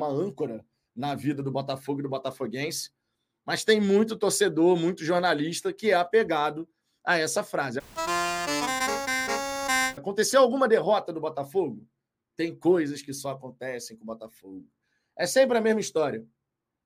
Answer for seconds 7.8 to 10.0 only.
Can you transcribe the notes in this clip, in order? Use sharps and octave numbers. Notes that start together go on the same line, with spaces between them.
E4
F3 F4
D3 D4
B3
C4
C4
G#3 A#3 C#4
C4
G#3 A#3 C#4
C4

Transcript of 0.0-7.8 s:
uma âncora na vida do Botafogo e do Botafoguense. Mas tem muito torcedor, muito jornalista que é apegado a essa frase.